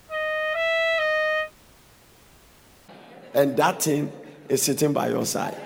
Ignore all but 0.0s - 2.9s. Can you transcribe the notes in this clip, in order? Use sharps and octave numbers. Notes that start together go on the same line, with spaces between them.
D#5
E5
D#5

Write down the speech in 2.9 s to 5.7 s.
And that thing is sitting by your side.